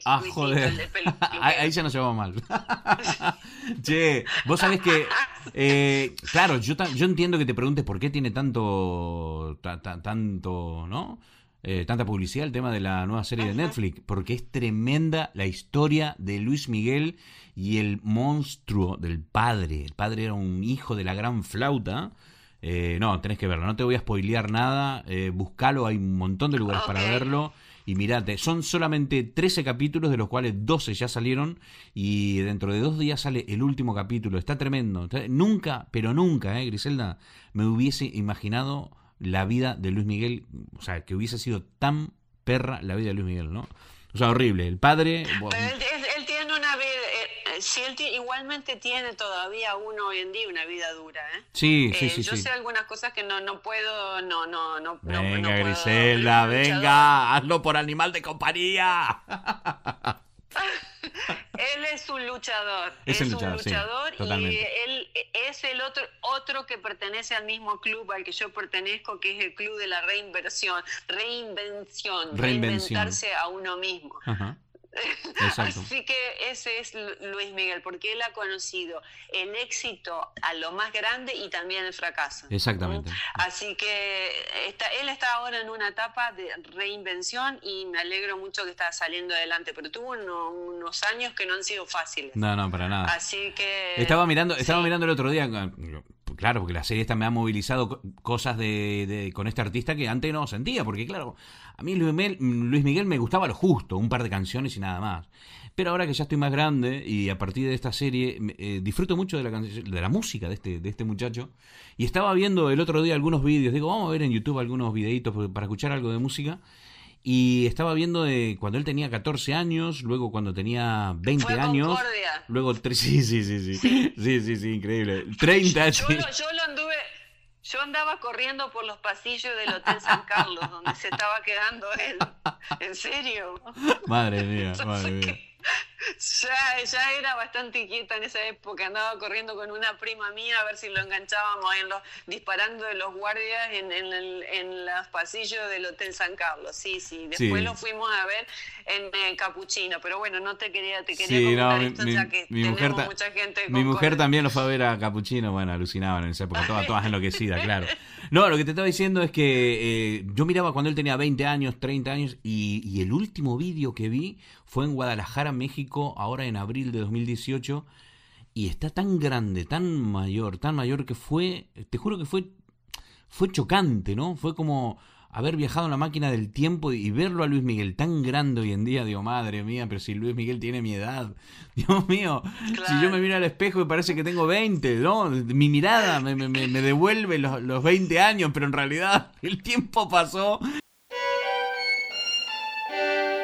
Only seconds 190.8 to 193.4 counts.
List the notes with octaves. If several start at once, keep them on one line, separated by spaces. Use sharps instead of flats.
B4 C#5
G5
C#7
F6
A5
D4 G4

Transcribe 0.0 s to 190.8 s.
Ah, joder. ahí ya nos llevamos mal. che, vos sabés que, eh, claro, yo, yo entiendo que te preguntes por qué tiene tanto, tanto, ¿no? Eh, tanta publicidad el tema de la nueva serie de Netflix, porque es tremenda la historia de Luis Miguel y el monstruo del padre. El padre era un hijo de la gran flauta. Eh, no, tenés que verlo, no te voy a spoilear nada, eh, buscalo, hay un montón de lugares para verlo. Y mirate, son solamente 13 capítulos, de los cuales 12 ya salieron. Y dentro de dos días sale el último capítulo. Está tremendo. Nunca, pero nunca, eh, Griselda, me hubiese imaginado la vida de Luis Miguel, o sea, que hubiese sido tan perra la vida de Luis Miguel, ¿no? O sea, horrible. El padre... Pero una vida... Eh, si él igualmente tiene todavía uno hoy en día una vida dura, ¿eh? Sí, sí, eh, sí. Yo sé algunas cosas que no, no puedo, no, no, no. Venga, Griselda, venga, hazlo por animal de compañía. él es un luchador. Es, un luchador, y él es el otro, otro que pertenece al mismo club al que yo pertenezco, que es el club de la reinversión, reinvención, reinventarse a uno mismo. Ajá. Así que ese es Luis Miguel, porque él ha conocido el éxito a lo más grande y también el fracaso. Exactamente. Así que está, él está ahora en una etapa de reinvención y me alegro mucho que está saliendo adelante, pero tuvo unos años que no han sido fáciles. No, no, para nada. Así que... Estaba mirando, estaba mirando el otro día, claro, porque la serie esta me ha movilizado cosas de, con este artista que antes no sentía, porque claro, a mí Luis Miguel, Luis Miguel me gustaba lo justo, un par de canciones y nada más. Pero ahora que ya estoy más grande y a partir de esta serie eh, disfruto mucho de la, de la música de este, de este muchacho. Y estaba viendo el otro día algunos vídeos, digo, vamos a ver en YouTube algunos videitos para escuchar algo de música. Y estaba viendo de cuando él tenía 14 años, luego cuando tenía 20 años. Luego, sí, sí, sí, sí. Sí, sí, sí, increíble. 30 yo, yo lo anduve. Yo andaba corriendo por los pasillos del Hotel San Carlos, donde se estaba quedando él. ¿En serio? Madre mía, madre mía. Ya, ya era bastante inquieta en esa época, andaba corriendo con una prima mía a ver si lo enganchábamos en los, disparando de los guardias en, en, en los pasillos del Hotel San Carlos, sí, sí, después lo fuimos a ver en eh, Capuchino, pero bueno, no te quería, te quería comentar esto ya que mi mujer mucha gente Mi mujer también lo fue a ver a Capuchino, bueno, alucinaban en esa época, todas, todas enloquecidas, claro. No, lo que te estaba diciendo es que eh, yo miraba cuando él tenía 20 años, 30 años, y, y el último vídeo que vi fue en Guadalajara, México, ahora en abril de 2018, y está tan grande, tan mayor, tan mayor que fue, te juro que fue, fue chocante, ¿no? Fue como haber viajado en la máquina del tiempo y verlo a Luis Miguel tan grande hoy en día, digo, madre mía, pero si Luis Miguel tiene mi edad, Dios mío, si yo me miro al espejo y parece que tengo 20, ¿no? Mi mirada me, me, me devuelve los, los, 20 años, pero en realidad el tiempo pasó